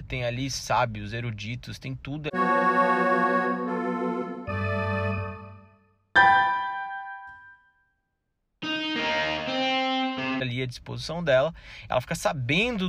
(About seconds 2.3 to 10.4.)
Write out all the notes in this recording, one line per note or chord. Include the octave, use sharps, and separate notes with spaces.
F3 F#3 B3 F#4 C#5
F4 A4
G2 A3 D5 D#6
G5 B5 G6 A6
D#4
A#3 D#4
C4
C3